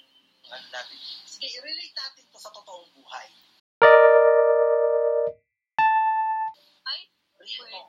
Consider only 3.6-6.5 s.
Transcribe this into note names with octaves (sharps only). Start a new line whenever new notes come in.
A#4 D5 D#5
A5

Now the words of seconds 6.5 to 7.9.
Ay, Real talk.